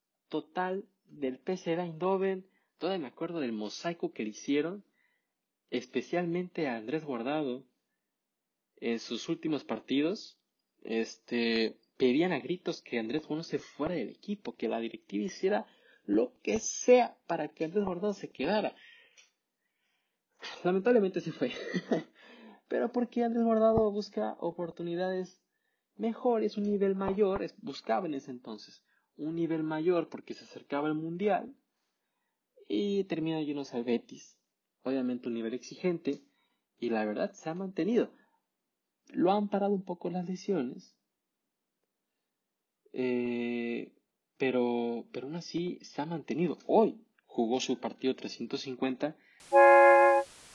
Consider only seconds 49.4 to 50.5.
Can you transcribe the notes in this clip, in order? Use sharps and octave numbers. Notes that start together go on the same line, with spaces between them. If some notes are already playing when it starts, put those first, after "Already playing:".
F4 C#5 G#5